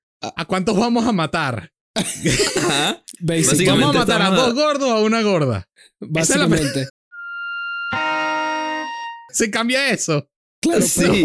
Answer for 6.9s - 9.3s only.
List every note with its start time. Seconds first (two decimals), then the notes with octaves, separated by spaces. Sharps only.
7.14 F6
7.93 C4 D#4 A#5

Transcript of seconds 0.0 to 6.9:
a cuántos vamos a matar. Ajá. Básicamente- ¿Vamos a matar a dos gordos o a una gorda? Básicamente.